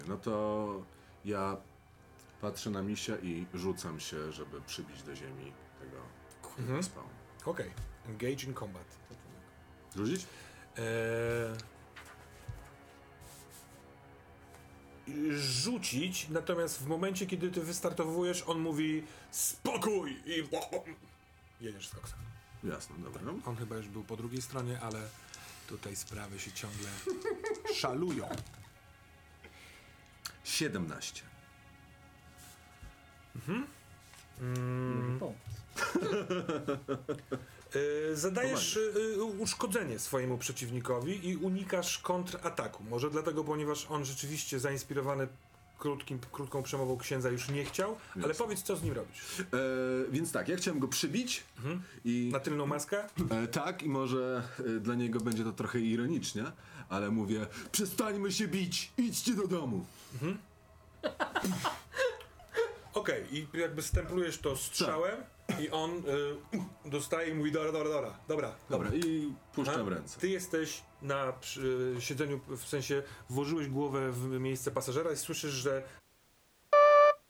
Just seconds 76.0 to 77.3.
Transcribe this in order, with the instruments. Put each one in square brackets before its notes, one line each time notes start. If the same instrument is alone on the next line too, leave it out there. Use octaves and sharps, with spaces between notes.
[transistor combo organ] D5